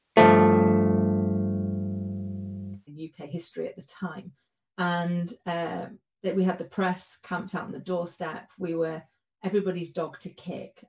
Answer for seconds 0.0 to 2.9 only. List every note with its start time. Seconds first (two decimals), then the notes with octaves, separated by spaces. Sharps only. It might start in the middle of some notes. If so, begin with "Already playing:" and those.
0.17 G2 F3 A3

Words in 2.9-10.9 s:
in UK history at the time, and uh, that we had the press camped out on the doorstep. We were everybody's dog to kick.